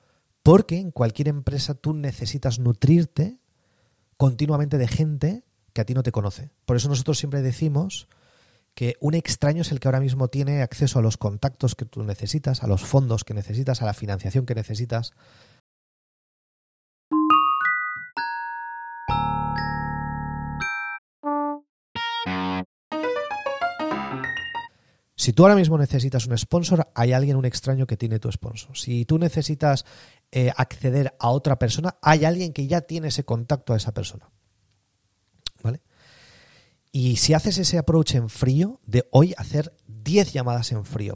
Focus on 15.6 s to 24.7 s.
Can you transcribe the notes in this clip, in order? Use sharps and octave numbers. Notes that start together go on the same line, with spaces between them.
D#4 C6
C#6 D#6 F7
F#6 B6
A#5 F#6 G#6
D1 G#5 A#5 E6
G#6 A#6
E6 G6 D7
D4
A#4
F#2
D#4
B4
D5
G#5
C#5
F5
D#4
C#2
C3
A#6
F7
A#5